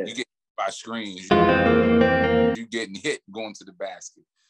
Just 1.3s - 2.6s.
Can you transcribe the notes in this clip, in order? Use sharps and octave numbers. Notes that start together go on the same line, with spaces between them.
F2 E3 G#3 F4
C4
A#3
A#3
C4
A#3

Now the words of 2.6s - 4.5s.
You getting hit going to the basket.